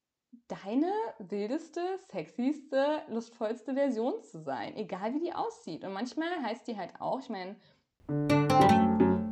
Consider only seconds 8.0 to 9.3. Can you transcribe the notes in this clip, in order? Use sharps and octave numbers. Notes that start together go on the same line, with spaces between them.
D3
D3 D4
C4
F#2 G3
A3
F#2